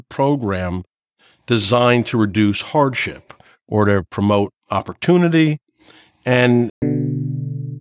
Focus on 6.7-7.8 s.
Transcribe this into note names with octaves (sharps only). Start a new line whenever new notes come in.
B2 D3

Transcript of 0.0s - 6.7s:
program designed to reduce hardship or to promote opportunity And